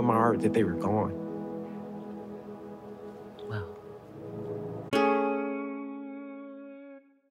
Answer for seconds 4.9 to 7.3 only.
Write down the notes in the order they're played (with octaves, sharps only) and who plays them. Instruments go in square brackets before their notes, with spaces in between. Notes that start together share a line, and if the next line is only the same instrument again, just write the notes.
[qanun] A3 G#4 [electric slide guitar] C#4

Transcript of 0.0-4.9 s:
in my heart that they were gone. Wow.